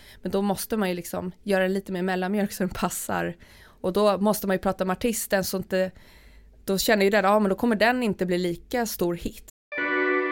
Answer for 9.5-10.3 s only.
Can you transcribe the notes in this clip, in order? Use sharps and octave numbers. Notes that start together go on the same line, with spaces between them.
D5
D4 F#4 B4